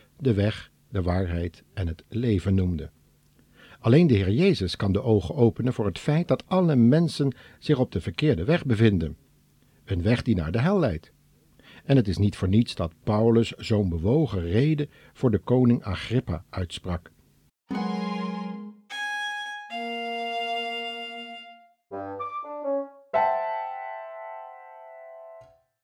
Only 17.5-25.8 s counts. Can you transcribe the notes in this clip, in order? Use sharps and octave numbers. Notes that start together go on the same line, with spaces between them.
F#3 G#3 B3 A#4 F#5 G#5 C6
G#5
A#3 F5
G2
D6
D4
C#4
C5 E5 F#5 G5 A5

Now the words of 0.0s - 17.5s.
de weg, de waarheid en het leven noemde. Alleen de Heer Jezus kan de ogen openen voor het feit dat alle mensen zich op de verkeerde weg bevinden. Een weg die naar de hel leidt. En het is niet voor niets dat Paulus zo'n bewogen reden voor de koning Agrippa uitsprak.